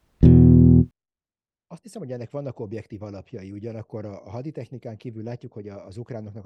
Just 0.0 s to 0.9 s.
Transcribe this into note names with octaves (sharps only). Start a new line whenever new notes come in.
E2 B2